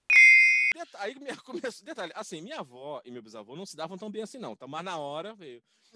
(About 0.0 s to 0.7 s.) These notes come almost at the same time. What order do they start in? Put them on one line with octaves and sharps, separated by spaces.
D#7 C#7 C7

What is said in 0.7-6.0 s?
aí começou, detalhe, assim, minha avó e meu bisavô não se davam tão bem assim não, tá? mas na hora veio, é.